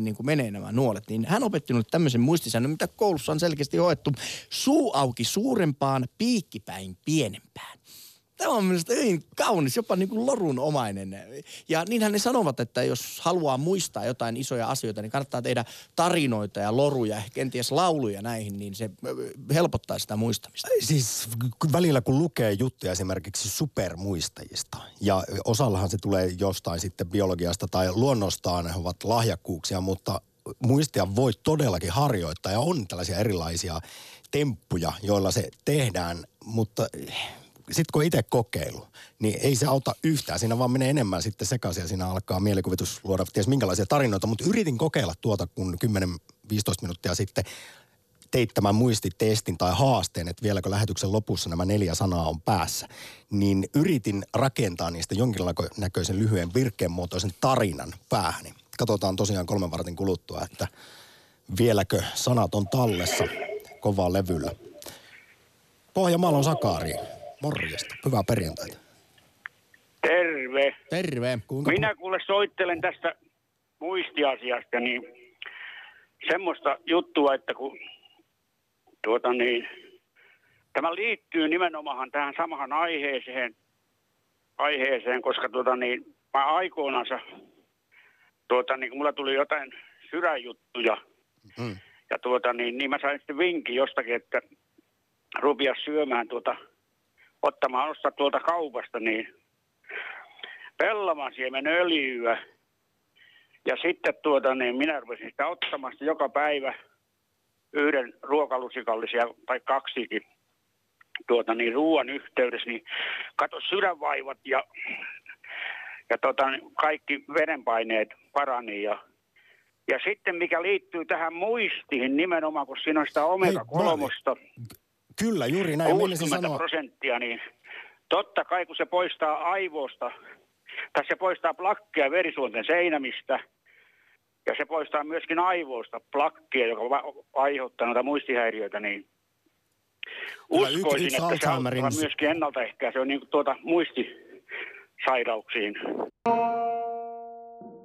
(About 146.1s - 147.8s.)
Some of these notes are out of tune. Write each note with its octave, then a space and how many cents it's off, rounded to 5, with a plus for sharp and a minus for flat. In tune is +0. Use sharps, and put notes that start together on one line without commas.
A#3 -5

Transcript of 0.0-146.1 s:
niin kuin menee nämä nuolet. Niin hän opettinut tämmöisen muistisäännön, mitä koulussa on selkeästi hoettu. Suu auki suurempaan, piikkipäin pienempään. Tämä on mielestäni hyvin kaunis, jopa niin kuin lorunomainen. Ja niinhän ne sanovat, että jos haluaa muistaa jotain isoja asioita, niin kannattaa tehdä tarinoita ja loruja, kenties lauluja näihin, niin se helpottaa sitä muistamista. Siis välillä kun lukee juttuja esimerkiksi supermuistajista, ja osallahan se tulee jostain sitten biologiasta tai luonnostaan, he ovat lahjakkuuksia, mutta muistia voi todellakin harjoittaa ja on tällaisia erilaisia temppuja, joilla se tehdään, mutta sitten kun itse kokeilu, niin ei se auta yhtään. Siinä vaan menee enemmän sitten sekaisin ja siinä alkaa mielikuvitus luoda ties minkälaisia tarinoita. Mutta yritin kokeilla tuota, kun 10-15 minuuttia sitten teit tämän muistitestin tai haasteen, että vieläkö lähetyksen lopussa nämä neljä sanaa on päässä, niin yritin rakentaa niistä jonkinlaisen lyhyen virkkeenmuotoisen tarinan päähäni. Katsotaan tosiaan kolmen vartin kuluttua, että vieläkö sanat on tallessa kovaa levyllä. Pohjanmaalla on Sakari. Morjesta. Hyvää perjantaita. Terve. Terve. Kuinka Minä kuule soittelen tästä muistiasiasta, niin semmoista juttua, että kun tuota niin, tämä liittyy nimenomaan tähän samahan aiheeseen, aiheeseen koska tuota niin, mä aikoinansa, tuota niin, kun mulla tuli jotain sydänjuttuja, hmm. ja tuota niin, niin mä sain sitten vinkin jostakin, että rupia syömään tuota ottamaan ostaa tuolta kaupasta niin pellamasiemen öljyä. Ja sitten tuota, niin minä rupesin sitä ottamasta joka päivä yhden ruokalusikallisia tai kaksikin tuota, niin ruoan yhteydessä, niin kato sydänvaivat ja, ja tota, kaikki verenpaineet parani ja ja sitten mikä liittyy tähän muistiin nimenomaan, kun siinä on sitä omega-kolmosta. Kyllä, juuri näin. 60 sanoa... prosenttia, niin totta kai kun se poistaa aivoista, tai se poistaa plakkia verisuonten seinämistä, ja se poistaa myöskin aivoista plakkia, joka aiheuttaa noita muistihäiriöitä, niin uskoisin, yksi, yksi että se myöskin ennaltaehkäisy on niin tuota muistisairauksiin,